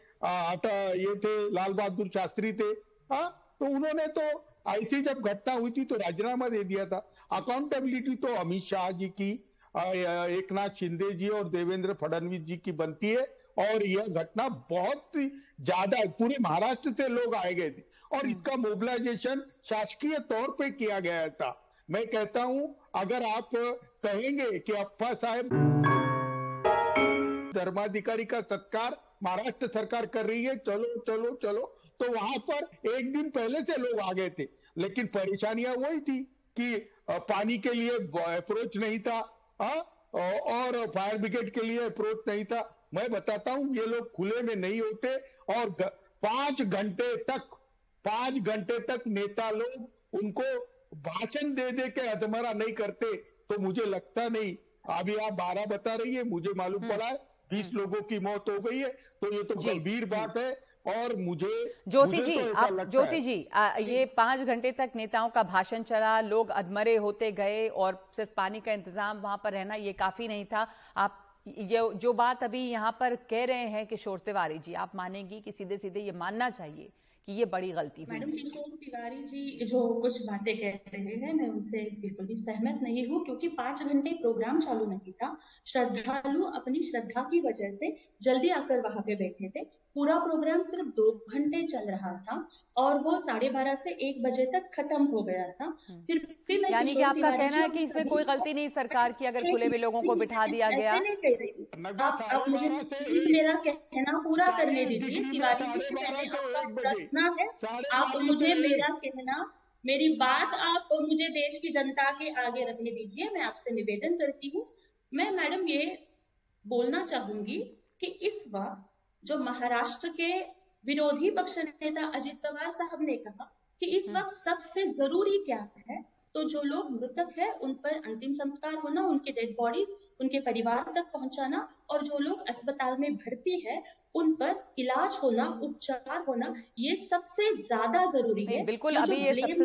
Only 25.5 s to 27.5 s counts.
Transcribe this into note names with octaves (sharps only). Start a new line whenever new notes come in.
B2 D3
C3 C#6 G#6
A#4 D#5 E5 G#5
C#4 G#4 E6 C#7 G7